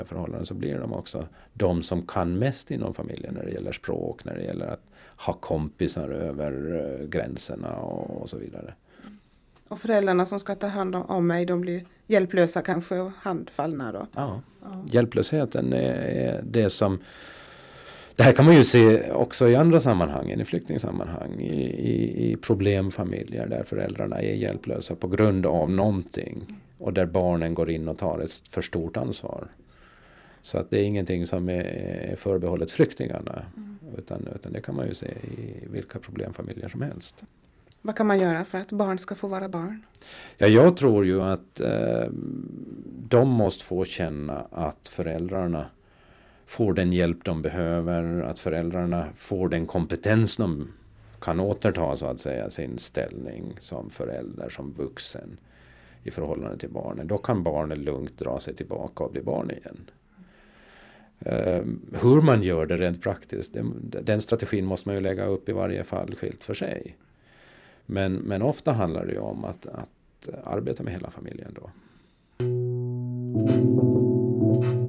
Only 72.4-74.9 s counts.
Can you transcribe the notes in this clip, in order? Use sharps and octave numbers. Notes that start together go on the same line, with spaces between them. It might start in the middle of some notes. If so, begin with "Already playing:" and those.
Already playing: B2
A2
C3
B2
C3
B2
A2
B2
A2
B2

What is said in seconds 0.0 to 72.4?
förhållanden så blir de också de som kan mest inom familjen när det gäller språk, när det gäller att ha kompisar över uh, gränserna och, och, så vidare. Och föräldrarna som ska ta hand om mig de blir hjälplösa kanske och handfallna då? Ja, ja. hjälplösheten är, är det som det här kan man ju se också i andra sammanhang än i flyktingsammanhang. I, i, I problemfamiljer där föräldrarna är hjälplösa på grund av någonting. Och där barnen går in och tar ett för stort ansvar. Så att det är ingenting som är förbehållet flyktingarna. Mm. Utan, utan det kan man ju se i vilka problemfamiljer som helst. Vad kan man göra för att barn ska få vara barn? Ja, jag tror ju att eh, de måste få känna att föräldrarna får den hjälp de behöver, att föräldrarna får den kompetens de kan återta så att säga sin ställning som förälder, som vuxen i förhållande till barnen. Då kan barnen lugnt dra sig tillbaka och bli barn igen. Uh, hur man gör det rent praktiskt, den, den strategin måste man ju lägga upp i varje fall skilt för sig. Men, men ofta handlar det ju om att, att arbeta med hela familjen då.